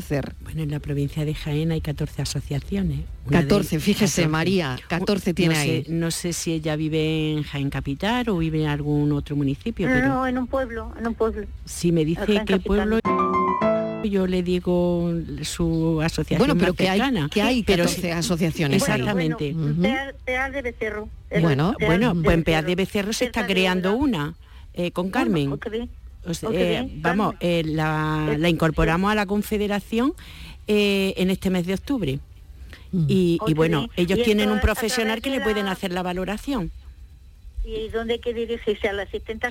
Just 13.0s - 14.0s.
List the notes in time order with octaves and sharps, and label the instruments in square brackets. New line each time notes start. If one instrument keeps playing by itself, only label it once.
[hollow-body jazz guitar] G2 F#3 C4 E4 [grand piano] C6
[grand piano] D6
C6
B5
[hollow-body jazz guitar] A2 E3 A3 [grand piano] E5